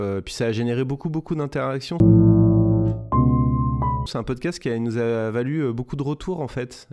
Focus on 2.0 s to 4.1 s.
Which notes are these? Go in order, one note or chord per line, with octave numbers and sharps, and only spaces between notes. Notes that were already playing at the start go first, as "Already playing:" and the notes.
Already playing: A#1 A2 E3
C#2 B2 C6
B5